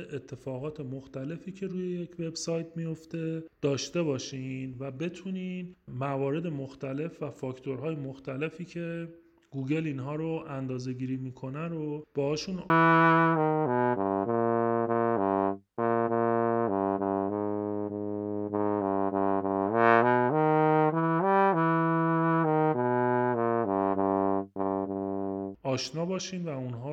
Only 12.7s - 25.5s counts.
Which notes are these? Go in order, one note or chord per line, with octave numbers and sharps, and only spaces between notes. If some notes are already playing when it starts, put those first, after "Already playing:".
Already playing: E3
D#3
B2
G2
A#2
A#2
G2
A#2
A#2
G2
G2
G#2
G#2
G#2
G2
G2
G2
A#2
B2
D#3
E3
G3
E3
D#3
B2
A#2
G2
G2
G2
G2